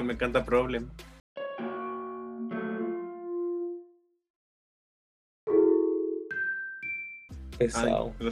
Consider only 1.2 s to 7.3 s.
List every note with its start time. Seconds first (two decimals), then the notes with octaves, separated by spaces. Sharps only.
1.37 C#5
1.58 A#3 F#4 G5
2.51 F#3 A3 A#3
2.78 F4
5.47 E4 F#4 G#4 A4
6.31 G6
6.83 D7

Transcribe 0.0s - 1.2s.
me encanta Problem.